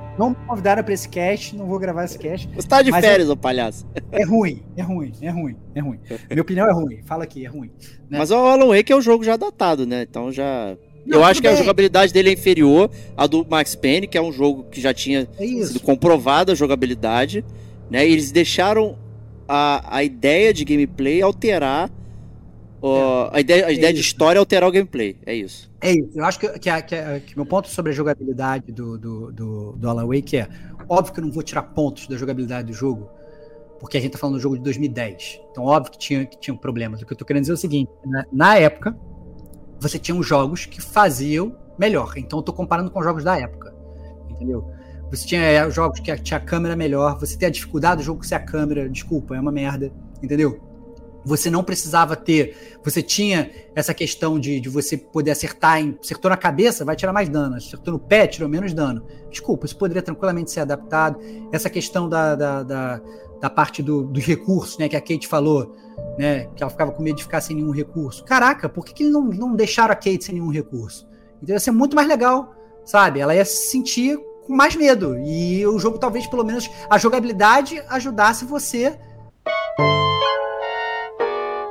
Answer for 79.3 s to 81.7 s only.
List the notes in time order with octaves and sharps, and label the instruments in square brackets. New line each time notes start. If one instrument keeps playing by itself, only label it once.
[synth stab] D#5 [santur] E5 [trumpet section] F#5 C#6
[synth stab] G2 D3 [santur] A4 C5 E5 [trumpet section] C6
[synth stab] C#5 G#5 F#6
[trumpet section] F5 F#5 A#5
[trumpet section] B3 F#4 D5 [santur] G#4 G#5 D6 [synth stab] A#4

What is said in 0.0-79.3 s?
não me convidaram pra esse cast, não vou gravar esse cast. Você tá de férias, ô palhaço. É ruim, é ruim, é ruim, é ruim. Minha opinião é ruim, fala aqui, é ruim. Né? Mas o Alan Wake é um jogo já datado, né, então já... Não, eu acho que bem. a jogabilidade dele é inferior à do Max Payne, que é um jogo que já tinha é sido comprovada a jogabilidade, né, e eles deixaram a, a ideia de gameplay alterar a ideia, a é ideia de história é alterar o gameplay, é isso. É isso. Eu acho que, que, que, que meu ponto sobre a jogabilidade do, do, do, do Alan Wake é: óbvio que eu não vou tirar pontos da jogabilidade do jogo, porque a gente tá falando do jogo de 2010. Então, óbvio que tinha, que tinha problemas. O que eu tô querendo dizer é o seguinte: né? na época, você tinha os jogos que faziam melhor. Então, eu tô comparando com os jogos da época. Entendeu? Você tinha é, jogos que tinha a câmera melhor, você tem a dificuldade do jogo sem a câmera, desculpa, é uma merda, entendeu? Você não precisava ter. Você tinha essa questão de, de você poder acertar em. Acertou na cabeça, vai tirar mais dano. Acertou no pé, tirou menos dano. Desculpa, isso poderia tranquilamente ser adaptado. Essa questão da, da, da, da parte do, dos recursos, né? Que a Kate falou, né? Que ela ficava com medo de ficar sem nenhum recurso. Caraca, por que, que não, não deixaram a Kate sem nenhum recurso? Então ia ser muito mais legal, sabe? Ela ia se sentir com mais medo. E o jogo, talvez, pelo menos, a jogabilidade ajudasse você